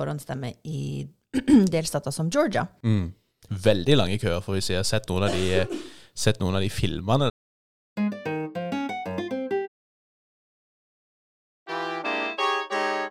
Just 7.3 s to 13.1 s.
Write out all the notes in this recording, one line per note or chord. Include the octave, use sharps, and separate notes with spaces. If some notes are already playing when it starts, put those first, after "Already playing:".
G#3
D5
D#3
F3
C#4
F#5
F#2
F4
C4
G4
E3 F4 G4
G#3 A#3 D4 E4 F4 G4
D#4 G4 G#4 C#5
G#3 D#4 G4 A4 C#5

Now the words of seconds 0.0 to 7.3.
forhåndsstemme i delstater som Georgia. Mm. Veldig lange køer, får vi si. Jeg har sett noen av de sett noen av de filmene